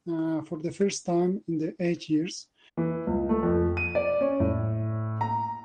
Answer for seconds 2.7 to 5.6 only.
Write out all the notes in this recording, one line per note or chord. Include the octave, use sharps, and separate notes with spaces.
E3
C#2
A3
F2
D#7
D5
C#4
A2
A#5